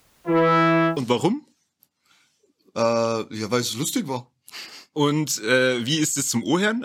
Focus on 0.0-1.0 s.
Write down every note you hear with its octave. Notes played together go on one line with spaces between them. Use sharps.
E3 E4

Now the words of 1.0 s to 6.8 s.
Und warum? Äh, ja, weil es lustig war. Und äh, wie ist es zum Ohren?